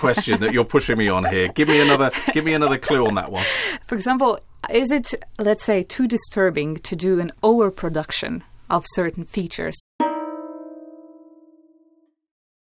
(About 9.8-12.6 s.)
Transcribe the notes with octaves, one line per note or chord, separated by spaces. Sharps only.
D#4 E4 C5 D5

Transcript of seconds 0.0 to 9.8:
question that you're pushing me on here. Give me another, give me another clue on that one. For example, is it, let's say, too disturbing to do an overproduction of certain features